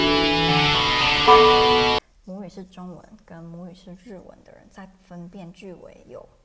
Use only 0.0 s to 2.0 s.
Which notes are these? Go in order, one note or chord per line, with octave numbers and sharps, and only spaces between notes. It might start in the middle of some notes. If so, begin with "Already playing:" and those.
Already playing: E3 D4 F#4 A4
D3
B2
D3
B2 A4 F#5 B5 D6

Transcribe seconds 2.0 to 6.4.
母语是中文跟母语是日文的人在分辨句尾有。